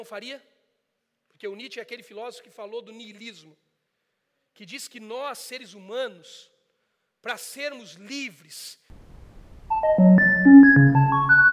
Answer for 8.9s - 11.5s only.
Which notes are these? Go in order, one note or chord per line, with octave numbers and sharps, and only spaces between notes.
A5
D#5
F#3
A6
C#4
G#6
C#3
A5
C#6
F#6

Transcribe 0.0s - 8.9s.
faria? Porque o Nietzsche é aquele filósofo que falou do niilismo, que diz que nós, seres humanos, para sermos livres,